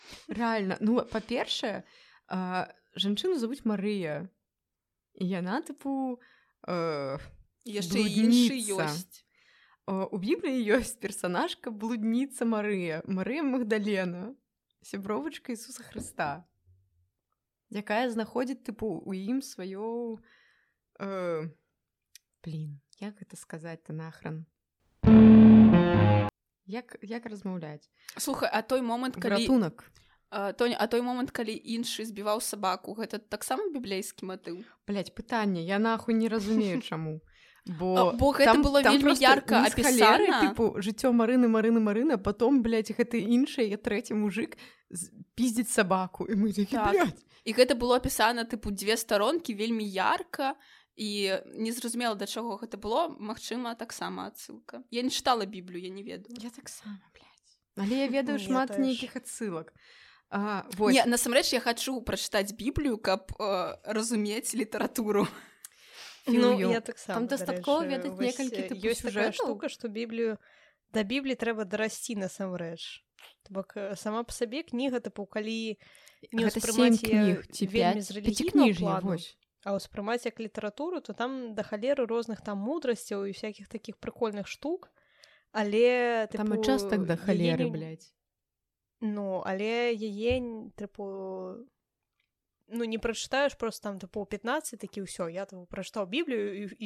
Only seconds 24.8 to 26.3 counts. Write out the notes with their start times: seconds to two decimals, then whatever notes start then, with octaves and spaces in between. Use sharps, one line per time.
25.04 D#1 A3
25.73 F3
25.94 G#2